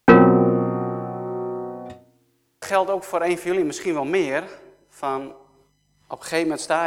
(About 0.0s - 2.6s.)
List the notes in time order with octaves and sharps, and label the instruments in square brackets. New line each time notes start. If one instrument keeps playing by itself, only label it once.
[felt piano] B2 F#3 C4 [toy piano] C#4 F4 A#4